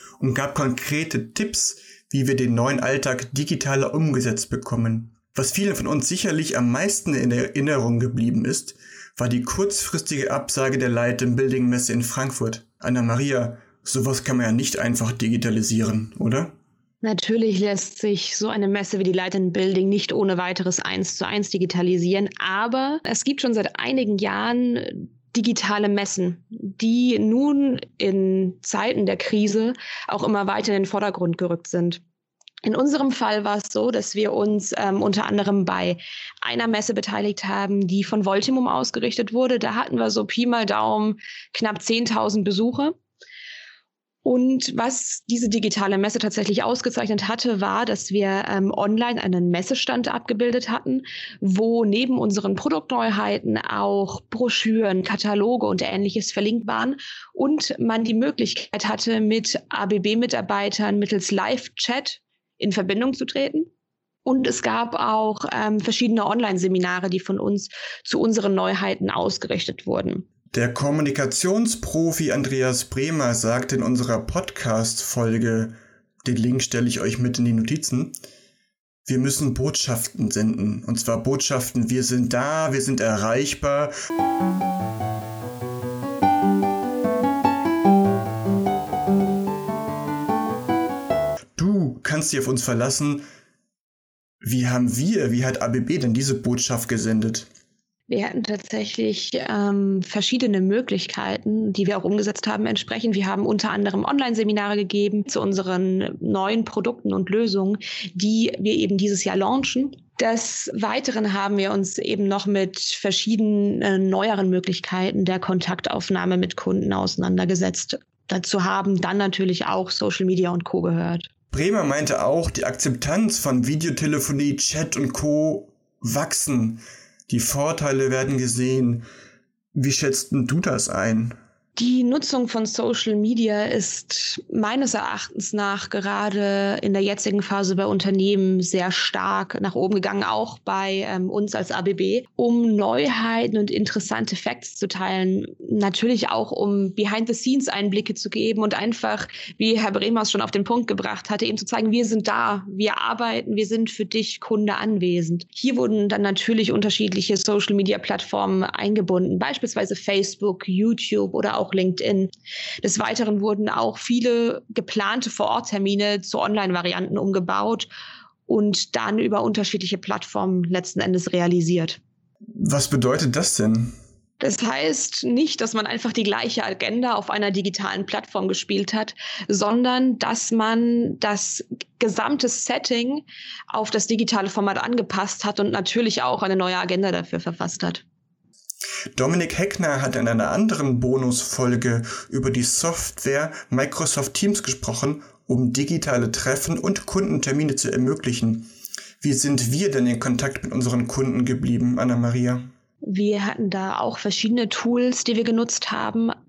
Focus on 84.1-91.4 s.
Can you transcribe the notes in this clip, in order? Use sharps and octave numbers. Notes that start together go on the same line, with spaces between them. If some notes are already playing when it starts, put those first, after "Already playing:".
Already playing: E4
C#4 G5
F#3
F#3 G5
A2
A2 F#5
A2
B2
B2
B2
C#4
D4 G5
G3
D4 G5
B3
A3
C#4
C#4 A5
E4
G3 G5
A2
A2
G3
D2 F#5
D2
F#5
G3
F#5
G3
D3 A5
A3
D3
D4
A3 G5
B2
E4 F#5
C#4
D2 E5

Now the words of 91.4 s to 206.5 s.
du kannst dich auf uns verlassen. Wie haben wir, wie hat ABB denn diese Botschaft gesendet? Wir hatten tatsächlich ähm, verschiedene Möglichkeiten, die wir auch umgesetzt haben entsprechend. Wir haben unter anderem Online-Seminare gegeben zu unseren neuen Produkten und Lösungen, die wir eben dieses Jahr launchen. Des Weiteren haben wir uns eben noch mit verschiedenen äh, neueren Möglichkeiten der Kontaktaufnahme mit Kunden auseinandergesetzt. Dazu haben dann natürlich auch Social Media und Co. gehört. Bremer meinte auch, die Akzeptanz von Videotelefonie, Chat und Co. wachsen. Die Vorteile werden gesehen. Wie schätzt du das ein? Die Nutzung von Social Media ist meines Erachtens nach gerade in der jetzigen Phase bei Unternehmen sehr stark nach oben gegangen, auch bei ähm, uns als ABB, um Neuheiten und interessante Facts zu teilen. Natürlich auch, um Behind-the-Scenes-Einblicke zu geben und einfach, wie Herr Bremers schon auf den Punkt gebracht hatte, eben zu zeigen, wir sind da, wir arbeiten, wir sind für dich Kunde anwesend. Hier wurden dann natürlich unterschiedliche Social-Media-Plattformen eingebunden, beispielsweise Facebook, YouTube oder auch LinkedIn. Des Weiteren wurden auch viele geplante Vororttermine zu Online-Varianten umgebaut und dann über unterschiedliche Plattformen letzten Endes realisiert. Was bedeutet das denn? Das heißt nicht, dass man einfach die gleiche Agenda auf einer digitalen Plattform gespielt hat, sondern dass man das gesamte Setting auf das digitale Format angepasst hat und natürlich auch eine neue Agenda dafür verfasst hat. Dominik Heckner hat in einer anderen Bonusfolge über die Software Microsoft Teams gesprochen, um digitale Treffen und Kundentermine zu ermöglichen. Wie sind wir denn in Kontakt mit unseren Kunden geblieben, Anna-Maria? Wir hatten da auch verschiedene Tools, die wir genutzt haben.